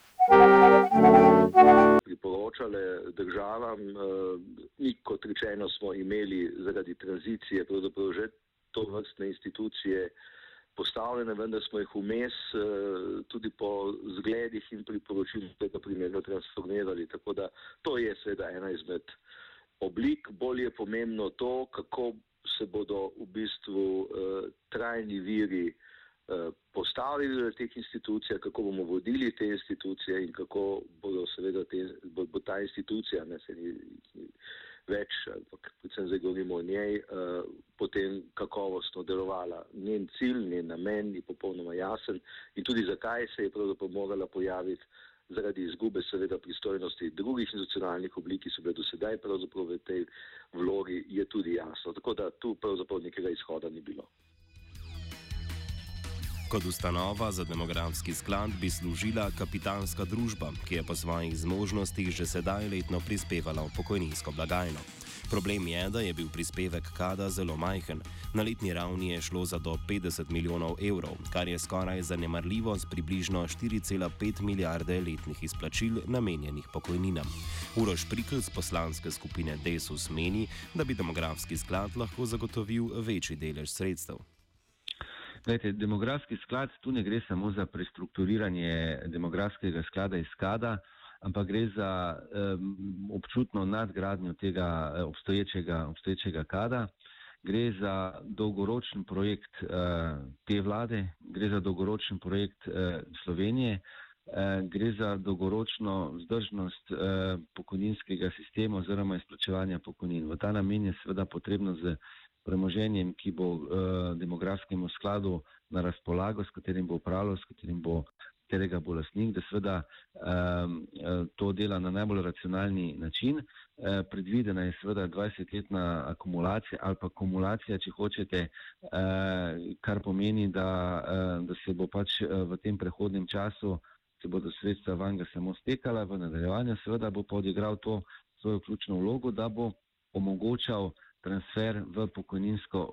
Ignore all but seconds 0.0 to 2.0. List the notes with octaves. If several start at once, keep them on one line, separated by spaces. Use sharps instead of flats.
F#5
G3 C4 G4 A#4 G5
F#5
G5
F#5
D5
F#5
F#2 D3 A3 G5
F#5
G5
A2 A3 D4 F#4 F#5
F#5
G5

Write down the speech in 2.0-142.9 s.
priporočale državam. Mi, kot rečeno, smo imeli zaradi tranzicije pravzaprav že to vrstne institucije postavljene, vendar smo jih vmes tudi po zgledih in priporočilih tega primera transformirali. Tako da to je seveda ena izmed oblik. Bolj je pomembno to, kako se bodo v bistvu uh, trajni viri uh, postavili v teh institucijah, kako bomo vodili te institucije in kako bodo seveda te, bo, bo ta institucija, ne se ni, ni več, ampak predvsem zdaj govorimo o njej, uh, potem kakovostno delovala. Njen cilj, njen namen je popolnoma jasen in tudi zakaj se je pravzaprav morala pojaviti zaradi izgube seveda pristojnosti drugih institucionalnih oblik, ki so bile do sedaj pravzaprav v tej vlogi, je tudi jasno. Tako da tu pravzaprav nekega izhoda ni bilo. Kot ustanova za demografski sklad bi služila kapitalska družba, ki je po svojih zmožnostih že sedaj letno prispevala v pokojninsko blagajno. Problem je, da je bil prispevek kada zelo majhen. Na letni ravni je šlo za do 50 milijonov evrov, kar je skoraj zanemarljivo z približno 4,5 milijarde letnih izplačil namenjenih pokojninam. Uroš Prikl z poslanske skupine Desus meni, da bi demografski sklad lahko zagotovil večji delež sredstev. Lejte, demografski sklad tu ne gre samo za prestrukturiranje demografskega sklada iz skada, ampak gre za um, občutno nadgradnjo tega eh, obstoječega, obstoječega kada. Gre za dolgoročen projekt uh, te vlade, gre za dolgoročen projekt uh, Slovenije, uh, gre za dolgoročno vzdržnost uh, pokojninskega sistema oziroma izplačevanja pokojnin. V ta namen je seveda potrebno z premoženjem, ki bo uh, demografskemu skladu na razpolago, s katerim bo upravljal, s katerim bo katerega bo lasnik, da seveda um, to dela na najbolj racionalni način. Uh, predvidena je seveda 20-letna akumulacija ali pa akumulacija, če hočete, uh, kar pomeni, da, uh, da se bo pač v tem prehodnem času, se bodo sredstva vanga samo stekala, v nadaljevanju seveda bo pa odigral to svojo ključno vlogo, da bo omogočal transfer v pokojninsko